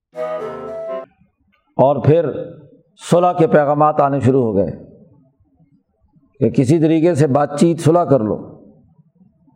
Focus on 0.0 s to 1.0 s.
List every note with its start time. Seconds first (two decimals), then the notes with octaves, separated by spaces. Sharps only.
0.16 E3 B3 D#5
0.39 D#2 C3 A4
0.66 E5
0.88 F#3 G3 C4